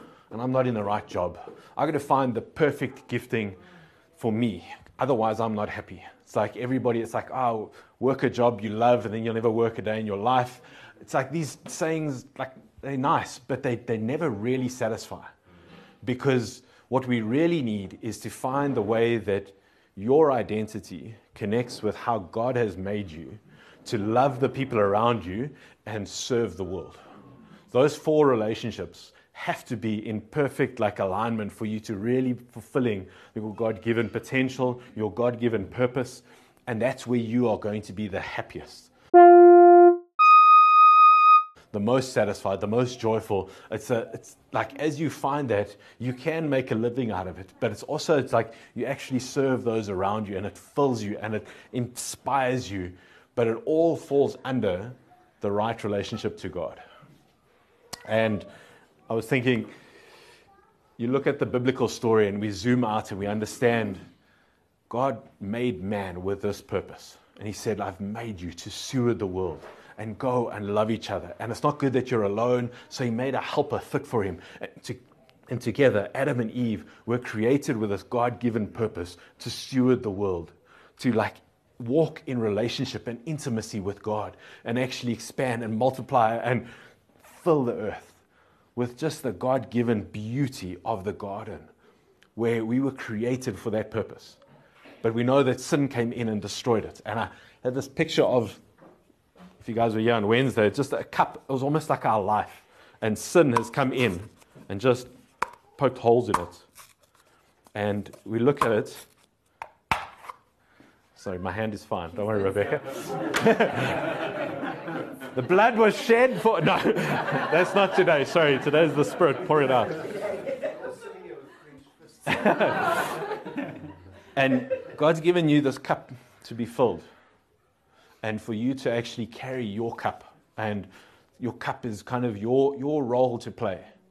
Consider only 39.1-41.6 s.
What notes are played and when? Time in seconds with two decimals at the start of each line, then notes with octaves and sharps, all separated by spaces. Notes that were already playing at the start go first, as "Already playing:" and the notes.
39.14 F4
40.19 D#6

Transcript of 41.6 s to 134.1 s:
the most satisfied, the most joyful. It's, a, it's like as you find that, you can make a living out of it. But it's also it's like you actually serve those around you and it fills you and it inspires you. But it all falls under the right relationship to God. And I was thinking, you look at the biblical story and we zoom out and we understand God made man with this purpose. And he said, I've made you to steward the world and go and love each other. And it's not good that you're alone, so he made a helper fit for him. Uh, and together, Adam and Eve were created with this God given purpose to steward the world, to like walk in relationship and intimacy with God, and actually expand and multiply and fill the earth with just the God given beauty of the garden, where we were created for that purpose. But we know that sin came in and destroyed it. And I had this picture of if you guys were here on Wednesday, just a cup, it was almost like our life. And sin has come in and just poked holes in it. And we look at it. Sorry, my hand is fine. Don't worry, Rebecca. The blood was shed for. No, that's not today. Sorry, today's the Spirit. Pour it out. and God's given you this cup to be filled, and for you to actually carry your cup. And your cup is kind of your, your role to play,